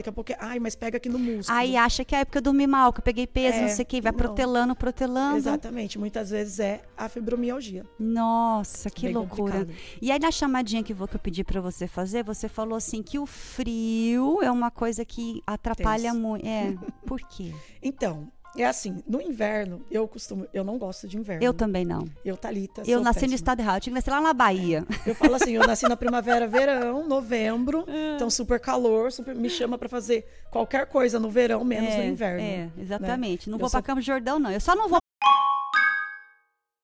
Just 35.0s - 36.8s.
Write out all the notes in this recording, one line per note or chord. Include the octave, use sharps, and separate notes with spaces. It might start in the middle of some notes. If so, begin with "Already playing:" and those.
G#5 C6 C#6
D#6 G6 G#6 C#7